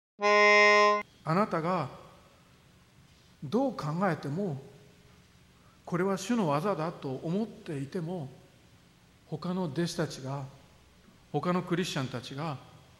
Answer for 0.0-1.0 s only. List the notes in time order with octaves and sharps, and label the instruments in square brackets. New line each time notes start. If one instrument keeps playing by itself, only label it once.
[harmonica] G#3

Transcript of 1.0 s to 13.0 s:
あなたがどう考えてもこれは主の技だと思っていても他の弟子たちが他のクリスチャンたちが